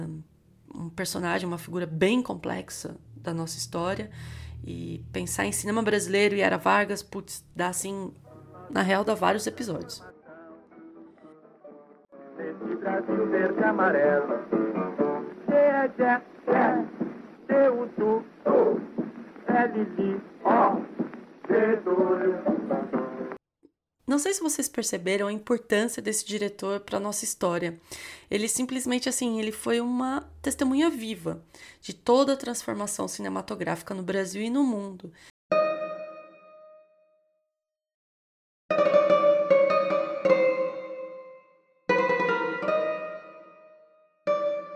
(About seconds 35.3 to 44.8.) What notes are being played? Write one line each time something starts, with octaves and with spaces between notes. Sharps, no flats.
D#5
D#5
D5
C#5
D5
D5
C#5
D#5
D5
C#5
C5
B4
C5
B4
B4
A#4
D5
D#5
D5